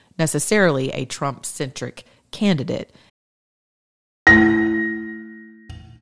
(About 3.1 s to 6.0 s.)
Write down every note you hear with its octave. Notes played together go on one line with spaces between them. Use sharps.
A3 E4 A#6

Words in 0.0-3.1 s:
necessarily a Trump centric candidate.